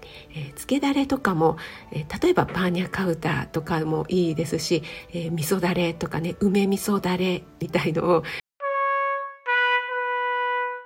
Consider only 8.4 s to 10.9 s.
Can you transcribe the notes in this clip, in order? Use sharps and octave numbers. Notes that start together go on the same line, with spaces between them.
C#5
B4
B4